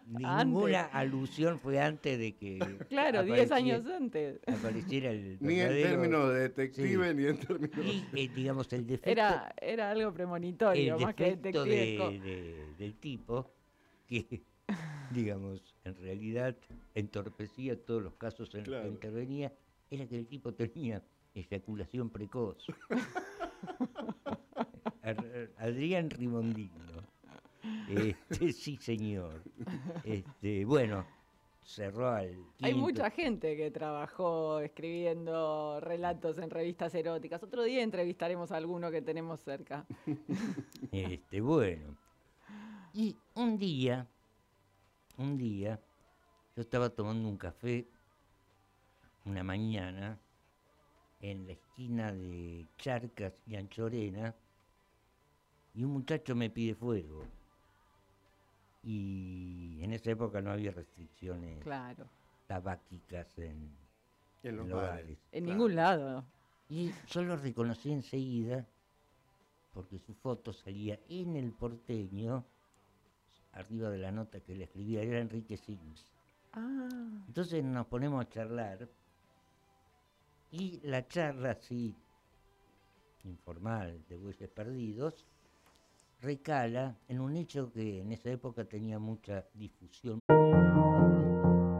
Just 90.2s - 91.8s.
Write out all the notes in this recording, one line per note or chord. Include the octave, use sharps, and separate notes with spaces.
D#3 A#4
F2
D#3
F2
F2
F2